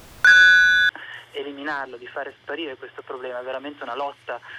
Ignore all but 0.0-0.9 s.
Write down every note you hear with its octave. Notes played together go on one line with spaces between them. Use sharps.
F#6 G#6